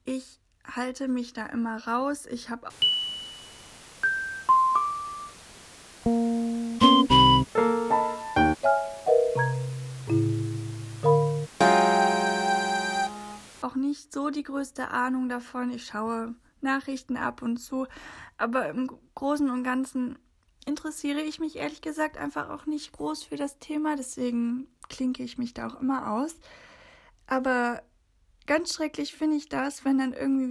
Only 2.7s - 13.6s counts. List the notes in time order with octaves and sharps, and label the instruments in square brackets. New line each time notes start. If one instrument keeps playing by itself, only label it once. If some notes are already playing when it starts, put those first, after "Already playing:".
[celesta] F#7
G6
C6
D6
[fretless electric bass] A#3
[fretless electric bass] A#3 B3 C#4 [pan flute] C6
[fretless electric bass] C2 C3 D#3 [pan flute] B5
[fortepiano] A#3 A4
[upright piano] D#5 A5 B5
[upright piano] D#2 [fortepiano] G5
[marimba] C#5 E5 G#5 F6
A#4 B4 D#5 E5 F#5
C3 A#5 G#6
A2 C#3 E4
D3 A#4 F5 B5
[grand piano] F#3 [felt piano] G#3 [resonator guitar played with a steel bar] F4 [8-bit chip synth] G5